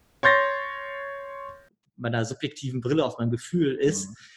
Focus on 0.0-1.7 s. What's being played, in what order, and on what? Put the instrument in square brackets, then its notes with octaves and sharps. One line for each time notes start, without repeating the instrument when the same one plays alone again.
[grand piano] C#5 C6 G6 A6 A#6